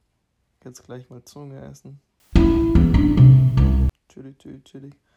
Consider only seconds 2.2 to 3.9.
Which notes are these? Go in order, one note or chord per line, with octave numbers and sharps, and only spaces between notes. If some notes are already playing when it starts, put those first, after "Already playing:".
E4
E2
D4
C3
C2